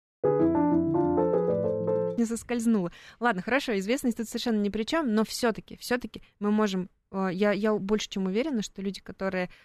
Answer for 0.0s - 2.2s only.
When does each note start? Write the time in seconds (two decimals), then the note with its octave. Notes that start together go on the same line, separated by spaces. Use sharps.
0.24 D3 G#4 B4
0.39 F2 E4
0.55 F3 D4
0.71 F2 E4
0.86 D3
0.94 D4 F4
1.02 F2
1.17 F3 A4 C5
1.33 F3 G#4 B4
1.48 A2 B4 D5
1.64 A2 A4 C5
1.80 F3
1.87 A4 C5
1.95 F3